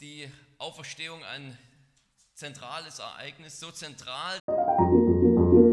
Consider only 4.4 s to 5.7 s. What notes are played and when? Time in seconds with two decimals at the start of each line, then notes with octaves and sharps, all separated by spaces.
4.48 D#5
4.58 F5
4.68 G5
4.78 F2 A#5
4.92 F3 A#3
5.07 F2
5.22 F3 A#3
5.37 F2
5.52 F3 A#3